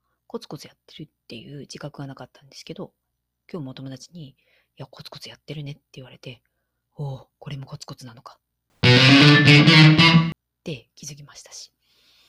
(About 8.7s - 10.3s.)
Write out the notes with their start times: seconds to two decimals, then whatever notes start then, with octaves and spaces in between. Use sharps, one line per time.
8.84 B2
8.96 C3
9.08 C#3
9.21 D3
9.46 D3
9.67 E3
9.73 D#3
9.99 E3